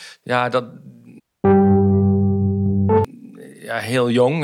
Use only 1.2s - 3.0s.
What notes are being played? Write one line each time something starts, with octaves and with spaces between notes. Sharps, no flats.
G2 G3 G4
G2
G2
G2
G2
G2
A3 A4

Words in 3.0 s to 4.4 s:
ja heel jong.